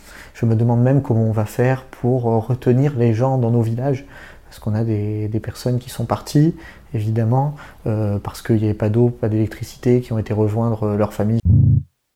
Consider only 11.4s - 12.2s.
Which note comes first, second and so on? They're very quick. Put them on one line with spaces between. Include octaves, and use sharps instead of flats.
F2 A2 C#3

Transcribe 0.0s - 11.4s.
Je me demande même comment on va faire pour retenir les gens dans nos villages, parce qu'on a des, personnes qui sont parties, évidemment, euh, parce qu'il n'y avait pas d'eau, pas d'électricité, qui ont été rejoindre leur famille